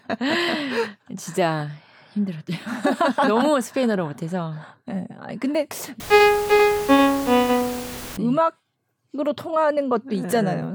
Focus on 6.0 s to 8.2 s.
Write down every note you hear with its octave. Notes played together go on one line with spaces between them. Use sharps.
G#4
G#4
C#4
B3